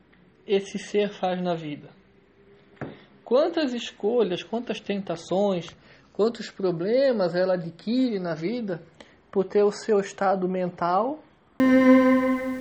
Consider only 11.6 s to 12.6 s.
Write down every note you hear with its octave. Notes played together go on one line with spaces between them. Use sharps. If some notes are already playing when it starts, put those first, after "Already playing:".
Already playing: C4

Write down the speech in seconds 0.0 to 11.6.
esse ser faz na vida? Quantas escolhas, quantas tentações, quantos problemas ela adquire na vida por ter o seu estado mental